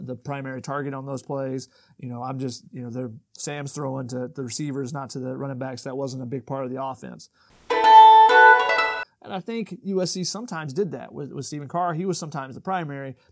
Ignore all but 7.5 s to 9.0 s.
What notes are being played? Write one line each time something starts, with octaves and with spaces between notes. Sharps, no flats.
A3 E4 A4 B4
A4
A3 F#4 A4 B4
C#5
E5
E6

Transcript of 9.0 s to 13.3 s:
And I think USC sometimes did that with, with Stephen Carr. He was sometimes the primary,